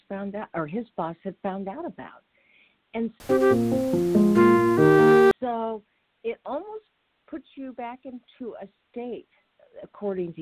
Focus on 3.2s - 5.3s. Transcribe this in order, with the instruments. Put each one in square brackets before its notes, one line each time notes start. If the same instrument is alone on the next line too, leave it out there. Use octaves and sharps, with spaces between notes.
[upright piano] C4 [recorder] G4
[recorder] G4
[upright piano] A#2
C4
F3
G#3
[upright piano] A#2 [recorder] F4
[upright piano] A#2
[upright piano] D#3 [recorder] G4
[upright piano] A#3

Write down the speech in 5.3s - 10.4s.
so it almost puts you back into a state according to